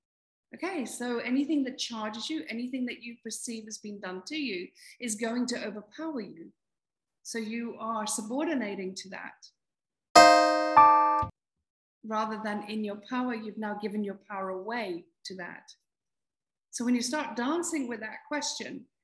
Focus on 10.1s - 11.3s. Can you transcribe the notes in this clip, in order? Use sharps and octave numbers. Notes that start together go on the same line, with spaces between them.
D#4 C5 F5
A5 D6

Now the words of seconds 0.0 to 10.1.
Okay, so anything that charges you, anything that you perceive has been done to you, is going to overpower you. So you are subordinating to that